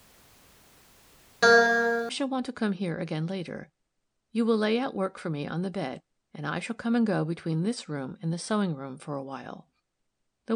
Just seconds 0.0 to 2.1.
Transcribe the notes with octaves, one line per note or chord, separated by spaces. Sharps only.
A#3